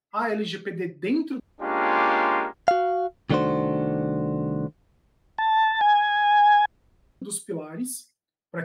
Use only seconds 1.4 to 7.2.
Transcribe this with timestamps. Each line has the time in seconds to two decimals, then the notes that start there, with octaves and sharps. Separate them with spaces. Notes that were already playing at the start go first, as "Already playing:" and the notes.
1.61 G#3 A#3 C#4 D4 F4 G4
2.68 F#4 F5
3.30 C2 D#3 A3 D4 F#4 C5
5.38 A5
5.81 G#5